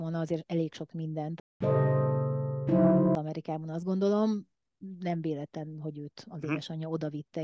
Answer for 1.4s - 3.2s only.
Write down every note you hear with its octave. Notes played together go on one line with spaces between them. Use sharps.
A#2 C#3 G3 A4 C5 D#5
D3 F3 F#3 D#4 E4 C5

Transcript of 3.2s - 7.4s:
Amerikában, azt gondolom, nem véletlen, hogy őt az uh-huh. édesanyja odavitte,